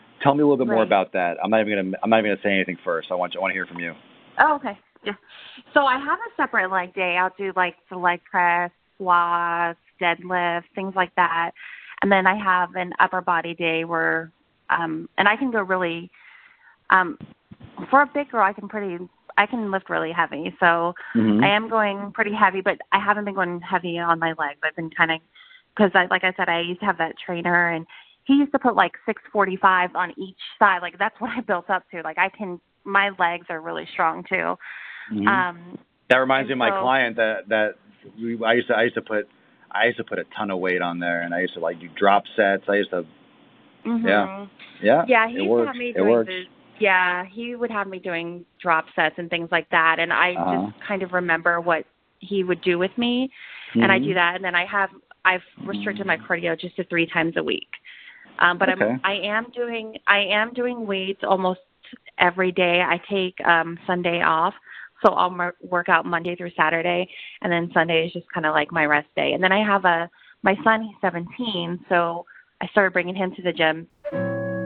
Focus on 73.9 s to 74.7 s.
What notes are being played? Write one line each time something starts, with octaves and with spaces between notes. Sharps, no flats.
D5
A#2 F#3 A3 C4 E4 C#5